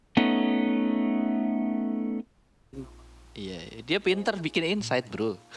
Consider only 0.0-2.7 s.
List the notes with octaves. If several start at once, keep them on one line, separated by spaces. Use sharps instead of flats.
A3 B3 C#4 D#4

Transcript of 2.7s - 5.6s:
Iya dia pinter bikin insight bro